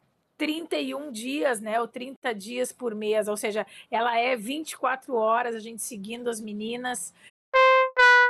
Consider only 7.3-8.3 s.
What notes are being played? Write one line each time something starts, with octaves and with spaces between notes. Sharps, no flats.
C5
B4